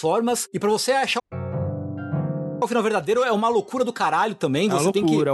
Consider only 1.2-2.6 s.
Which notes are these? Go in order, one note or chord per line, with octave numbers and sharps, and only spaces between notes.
F#2 C3 E6 C#7 D7
G2 B2 D3 E3 G3
F5 G5
D3 E3 F#3 G#3 A#3 C4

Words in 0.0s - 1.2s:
formas, e pra você achar